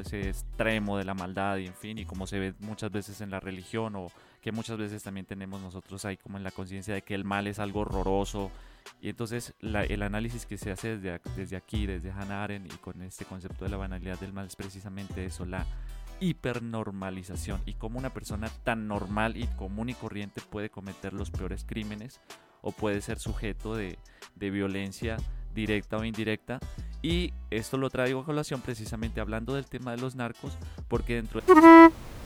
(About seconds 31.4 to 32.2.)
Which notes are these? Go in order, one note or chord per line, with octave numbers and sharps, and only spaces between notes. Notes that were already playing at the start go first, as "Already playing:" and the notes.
F#4
D#4
E4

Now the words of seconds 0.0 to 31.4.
Ese extremo de la maldad y en fin, y como se ve muchas veces en la religión o que muchas veces también tenemos nosotros ahí como en la conciencia de que el mal es algo horroroso. Y entonces el análisis que se hace desde, desde aquí, desde Hannah Arendt y con este concepto de la banalidad del mal es precisamente eso, la hipernormalización y cómo una persona tan normal y común y corriente puede cometer los peores crímenes o puede ser sujeto de, de violencia directa o indirecta. Y esto lo traigo a colación precisamente hablando del tema de los narcos, porque dentro